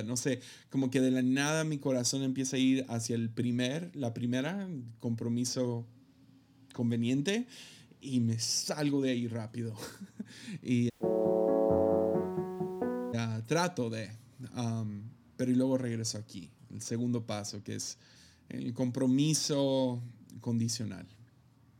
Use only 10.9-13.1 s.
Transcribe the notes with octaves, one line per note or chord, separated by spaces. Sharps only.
A2 F#3
F#3
C#4
F#2
F#3
F#3
F#3
F#3
B3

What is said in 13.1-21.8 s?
ah, trato de, pero y luego regreso aquí, el segundo paso que es el compromiso condicional.